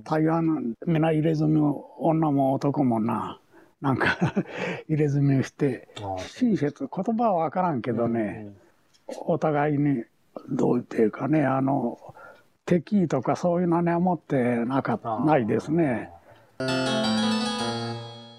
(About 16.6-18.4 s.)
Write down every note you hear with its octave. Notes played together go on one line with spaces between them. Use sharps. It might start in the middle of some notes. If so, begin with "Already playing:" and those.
Already playing: C3
F3 A5
A3 G#5
A2 G5
G#5
B3
A5
B3 G#5
A#2 G#5